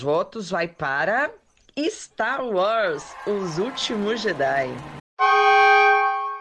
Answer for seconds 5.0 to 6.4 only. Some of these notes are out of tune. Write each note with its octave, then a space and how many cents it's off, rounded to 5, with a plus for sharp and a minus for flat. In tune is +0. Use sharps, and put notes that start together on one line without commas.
G#4 +0 G5 +0 C#6 -20